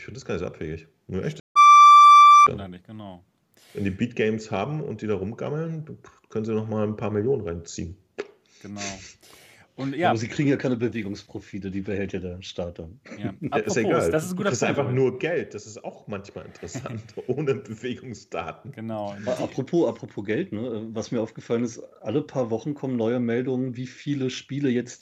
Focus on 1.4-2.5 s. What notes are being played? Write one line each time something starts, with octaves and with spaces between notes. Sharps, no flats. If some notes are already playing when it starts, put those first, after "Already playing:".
D6